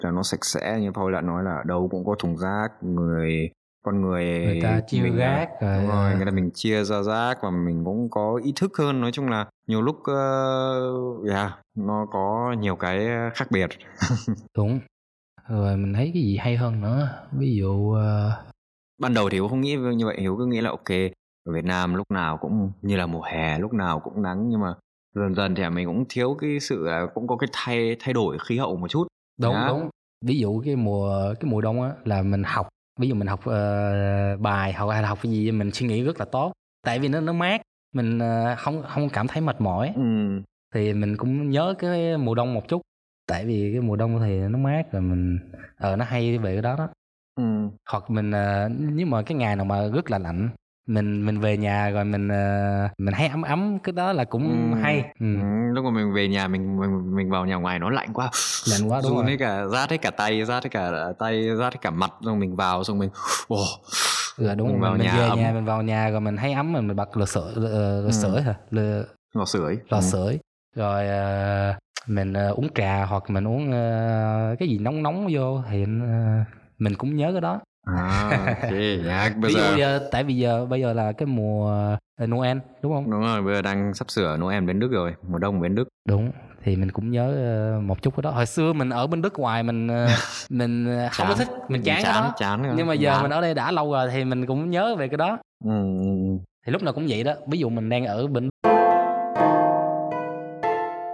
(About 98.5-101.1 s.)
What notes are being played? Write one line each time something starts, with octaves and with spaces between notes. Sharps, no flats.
F3 A3 B3 C4
F4 E5
D#3 F3 F#3 D#4
B4
F4 A4 E5 F5